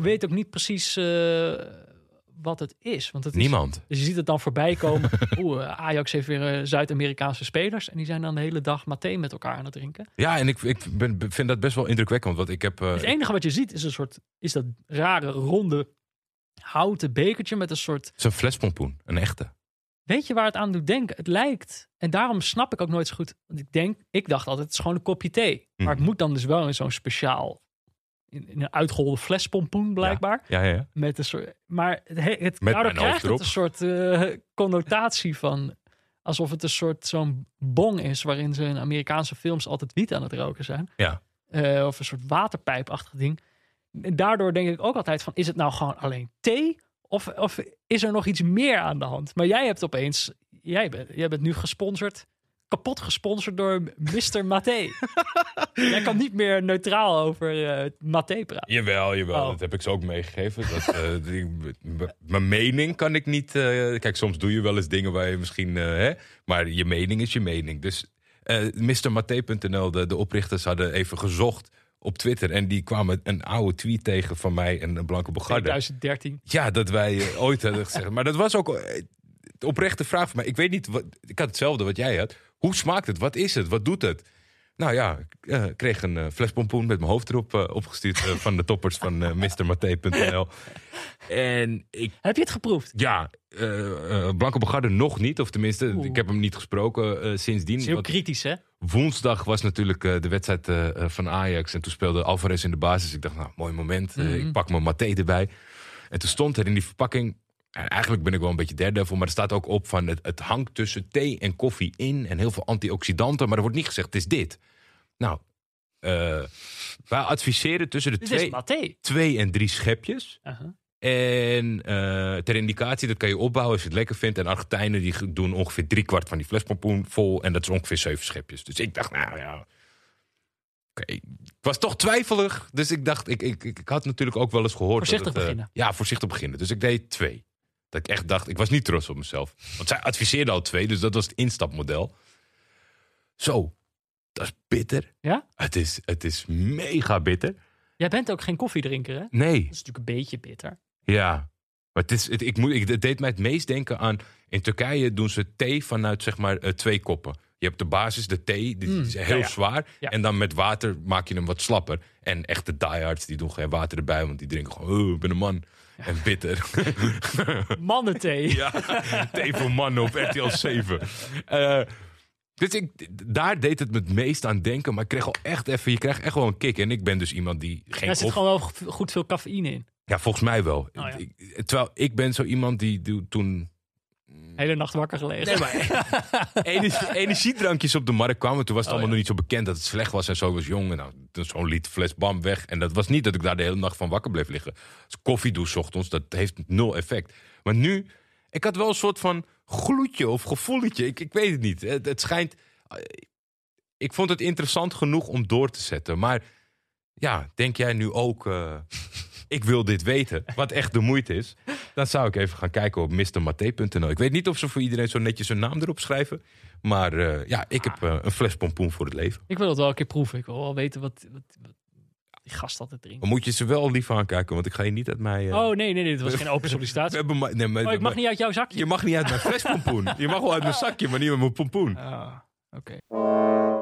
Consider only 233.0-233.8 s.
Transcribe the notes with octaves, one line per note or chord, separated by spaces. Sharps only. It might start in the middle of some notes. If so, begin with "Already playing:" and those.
A2 G#3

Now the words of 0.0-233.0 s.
ik weet ook niet precies eh, wat het is. Want het is- Niemand. dus je ziet het dan voorbij komen. Oeh, eh, Ajax heeft weer Zuid-Amerikaanse spelers. En die zijn dan de hele dag maté met elkaar aan het drinken. Ja, en ik, ik ben, vind dat best wel indrukwekkend. Want ik heb... Het enige wat je ziet is een soort, is dat rare ronde houten bekertje met een soort... het is een flespompoen. Een echte. Weet je waar het aan doet denken? Het lijkt, en daarom snap ik ook nooit zo goed. Want ik denk, ik dacht altijd, het is gewoon een kopje thee. Maar het Mhm. moet dan dus wel in zo'n speciaal, in, in een uitgeholde flespompoen blijkbaar. Ja, ja, ja. Met een soort, maar het, he- het, Met daardoor krijgt het een soort eh, connotatie van alsof het een soort zo'n bong is waarin ze in Amerikaanse films altijd wiet aan het roken zijn. Ja. Eh, of een soort waterpijpachtig ding. En daardoor denk ik ook altijd van, is het nou gewoon alleen thee? Of, of is er nog iets meer aan de hand? Maar jij hebt opeens, jij bent, jij bent nu gesponsord, kapot gesponsord door Mr. Maté. jij kan niet meer neutraal over eh Maté praten. Jawel, jawel. Oh. Dat heb ik ze ook meegegeven. Dat, eh, Mijn mening kan ik niet... eh, kijk, soms doe je wel eens dingen waar je misschien... hè, maar je mening is je mening. Dus MrMaté.nl, de, de oprichters, hadden even gezocht op Twitter. En die kwamen een oude tweet tegen van mij en een Blanke Bogarde. 2013. Ja, dat wij eh, ooit hadden gezegd. Maar dat was ook eh, de oprechte vraag van mij. Ik weet niet, wat, ik had hetzelfde wat jij had. Hoe smaakt het? Wat is het? Wat doet het? Nou ja, ik eh, kreeg een eh, fles pompoen met mijn hoofd erop eh, opgestuurd eh, van de toppers van uh, MrMaté.nl. En ik, Heb je het geproefd? ja, eh eh, Blanco Bogarde nog niet. Of tenminste, Oeh. ik heb hem niet gesproken eh, sindsdien. Het is heel kritisch, hè? Woensdag was natuurlijk eh, de wedstrijd eh, eh, van Ajax. En toen speelde Alvarez in de basis. Ik dacht, nou, mooi moment. Eh, Mhm. Ik pak mijn maté erbij. En toen stond er in die verpakking... en eigenlijk ben ik wel een beetje daredevil, maar er staat ook op van... Het, het hangt tussen thee en koffie in en heel veel antioxidanten. Maar er wordt niet gezegd, het is dit. Nou, eh, wij adviseren tussen de twee, twee en drie schepjes. En eh, ter indicatie, dat kan je opbouwen als je het lekker vindt. En Argentijnen die doen ongeveer driekwart van die flespompoen vol. En dat is ongeveer zeven schepjes. Dus ik dacht, nou ja... Oké, ik was toch twijfelig. Dus ik dacht, ik, ik, ik, had natuurlijk ook wel eens gehoord... Voorzichtig dat het, eh, beginnen. ja, voorzichtig beginnen. Dus ik deed twee. Dat ik echt dacht, ik was niet trots op mezelf. Want zij adviseerde al twee, dus dat was het instapmodel. Zo, Dat is bitter. Ja? Het is, het is mega bitter. Jij bent ook geen koffiedrinker, hè? Dat Nee, is natuurlijk een beetje bitter. ja. Maar het, is, het, ik moet, ik, het deed mij het meest denken aan... In Turkije doen ze thee vanuit zeg maar eh, twee koppen. Je hebt de basis, de thee, die is heel Mm. ja, ja. zwaar. Ja. En dan met water maak je hem wat slapper. En echte diehards, die doen geen water erbij. Want die drinken gewoon, oh, ik ben een man. En bitter. Mannenthee. Ja, thee voor mannen op RTL 7. Eh, dus ik, daar deed het me het meest aan denken. Maar ik kreeg al echt even, je krijgt echt wel een kick. En ik ben dus iemand die geen Daar zit koffie- gewoon wel goed veel cafeïne in. Ja, volgens mij wel. Oh, ja. Ik- terwijl ik ben zo iemand die, die toen Hele nacht wakker gelegen. Nee, maar energie- energiedrankjes op de markt kwamen. Toen was het Oh, allemaal nog niet zo bekend dat het slecht was en zo. Ik was jong en nou, toen zo'n liet fles bam weg. En dat was niet dat ik daar de hele nacht van wakker bleef liggen. Als koffie doe 's ochtends, dat heeft nul effect. Maar nu, ik had wel een soort van gloedje of gevoeletje. Ik, ik weet het niet. Het, het schijnt... eh, Ik vond het interessant genoeg om door te zetten. Maar ja, denk jij nu ook... eh, ik wil dit weten, wat echt de moeite is. Dan zou ik even gaan kijken op mrmathé.nl. Ik weet niet of ze voor iedereen zo netjes hun naam erop schrijven. Maar eh, ja, ik heb eh, een fles pompoen voor het leven. Ik wil het wel een keer proeven. Ik wil wel weten wat, wat, wat die gast altijd drinkt. Dan moet je ze wel lief aankijken, want ik ga je niet uit mij... eh, Oh nee, nee, nee. Het was geen open we sollicitatie. hebben maar- nee, maar- Oh, ik mag maar- niet uit jouw zakje. Je mag niet uit mijn fles pompoen. Je mag wel uit mijn zakje, maar niet uit mijn pompoen. Ah, Oké.